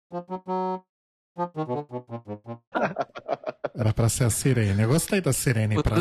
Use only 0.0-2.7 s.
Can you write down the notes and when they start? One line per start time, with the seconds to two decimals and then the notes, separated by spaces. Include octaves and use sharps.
0.13 F3
0.30 F#3
0.48 F#3
1.38 F3
1.57 D#3
1.68 B2
1.74 D3
1.92 B2
2.10 A#2
2.28 G#2
2.47 A#2